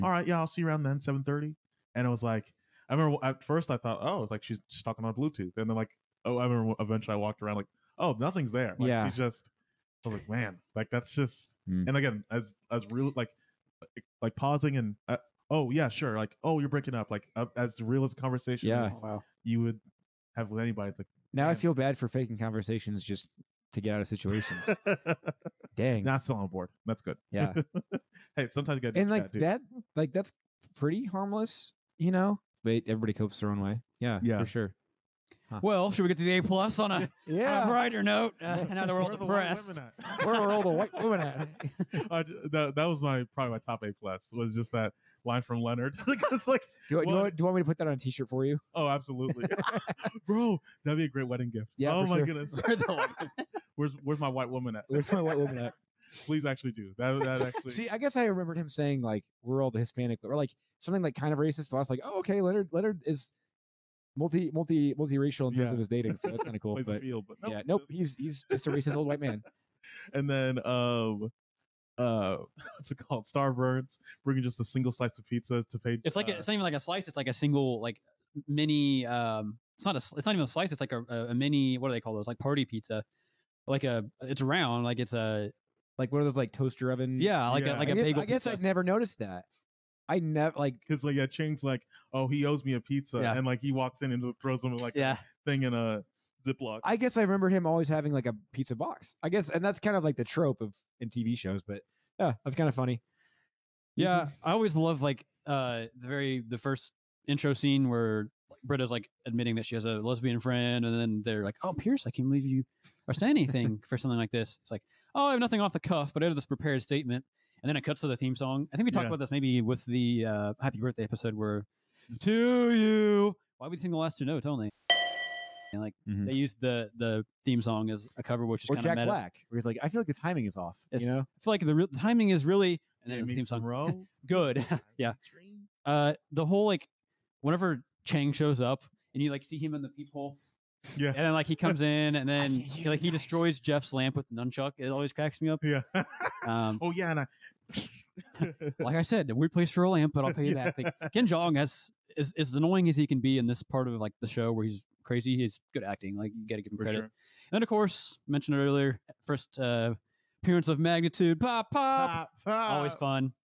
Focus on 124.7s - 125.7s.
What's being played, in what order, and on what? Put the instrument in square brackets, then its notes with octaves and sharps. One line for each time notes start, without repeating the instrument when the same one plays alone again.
[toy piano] F5 [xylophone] G7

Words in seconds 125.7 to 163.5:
And like Mhm. they used the the theme song as a cover, which is Or kind Jack meta. Black, where he's like, I feel like the timing is off. It's- you know, I feel like the real the timing is really and then Give the me theme song row. good. yeah. uh the whole like whenever Chang shows up and you like see him in the peephole yeah and then like he comes in and then he, like he you guys. destroys Jeff's lamp with the nunchuck. It always cracks me up. yeah Um oh yeah and I, like I said, a weird place for a lamp, but I'll pay you back. Like, Ken Jeong has is as annoying as he can be in this part of like the show where he's crazy. He's good acting. Like you got to give him for credit. sure And of course, mentioned earlier, first uh, appearance of Magnitude. Pop pop. Pop, pop. Always fun.